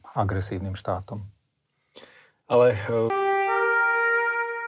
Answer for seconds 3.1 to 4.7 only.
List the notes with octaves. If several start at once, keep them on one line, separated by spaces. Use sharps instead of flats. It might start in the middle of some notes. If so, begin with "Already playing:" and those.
Already playing: G4
A#4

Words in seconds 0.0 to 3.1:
agresívnym štátom. Ale